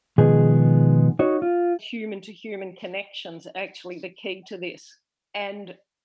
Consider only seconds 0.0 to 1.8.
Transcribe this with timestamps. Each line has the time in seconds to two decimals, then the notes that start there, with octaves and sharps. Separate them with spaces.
0.18 B2 D#3 F3 G#3 B3 G#4
1.19 D#4 F#4 C#5
1.42 F4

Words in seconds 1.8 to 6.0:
human to human connections are actually the key to this. And